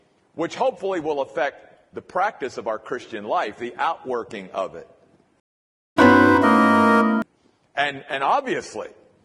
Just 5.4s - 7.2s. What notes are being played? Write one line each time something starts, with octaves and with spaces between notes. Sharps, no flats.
G2 B3 C#4 D#4 E4 F#4 B4 C5
A3 A#3 A#4 D#5